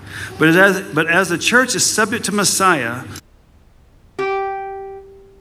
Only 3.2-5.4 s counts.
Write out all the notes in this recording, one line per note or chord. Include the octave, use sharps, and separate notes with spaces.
G4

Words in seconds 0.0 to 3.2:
But as, but as the church is subject to Messiah,